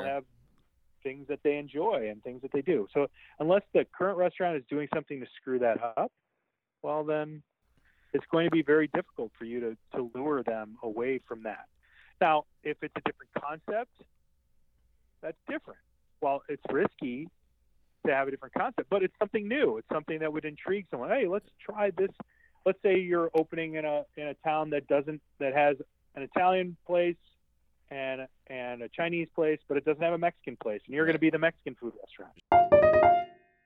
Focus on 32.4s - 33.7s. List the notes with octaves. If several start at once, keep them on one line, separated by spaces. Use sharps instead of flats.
F5
D5
D#5
D#5
F5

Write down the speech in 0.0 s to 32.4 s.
have things that they enjoy and things that they do. So unless the current restaurant is doing something to screw that up, well then it's going to be very difficult for you to, to lure them away from that. Now, if it's a different concept, that's different. Well, it's risky to have a different concept, but it's something new. It's something that would intrigue someone. Hey, let's try this. Let's say you're opening in a in a town that doesn't that has an Italian place and and a Chinese place, but it doesn't have a Mexican place, and you're going to be the Mexican food restaurant.